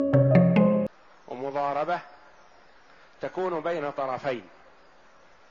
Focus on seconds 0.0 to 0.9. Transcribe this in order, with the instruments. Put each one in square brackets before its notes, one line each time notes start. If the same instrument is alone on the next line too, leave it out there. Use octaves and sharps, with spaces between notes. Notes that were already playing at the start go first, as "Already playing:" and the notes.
Already playing: [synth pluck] C#4 [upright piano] C#5 D#5
[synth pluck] C3 [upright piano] C#5
[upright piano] D#5
[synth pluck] F3 [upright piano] C#5
[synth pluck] G#3 [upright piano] C5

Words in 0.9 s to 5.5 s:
ومضاربة تكون بين طرفين.